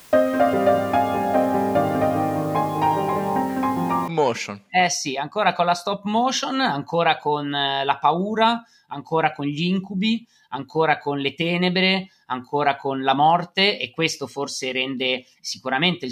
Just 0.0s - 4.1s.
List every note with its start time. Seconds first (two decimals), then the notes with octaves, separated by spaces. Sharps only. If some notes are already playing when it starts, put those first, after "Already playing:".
0.13 C4 C5 D#5
0.34 C4
0.40 D5 F5
0.53 G3
0.66 D5 F5
0.74 G3
0.93 C4 F5 G#5
1.14 G3
1.34 C4 D#5 G5
1.54 G3
1.75 D#3 D5 F5
1.95 C4
2.01 D#5 G5
2.15 D#3
2.35 D#3
2.55 D#3 G#5 C6
2.76 D#3
2.82 G5 A#5
2.96 G3
3.08 G#5 C6
3.16 G3
3.36 C4 G5 A#5
3.56 C4
3.63 G#5 C6
3.76 F3
3.89 A#5 D6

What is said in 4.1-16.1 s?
motion. Eh sì ancora con la stop motion ancora con eh, la paura ancora con gli incubi ancora con le tenebre ancora con la morte e questo forse rende sicuramente il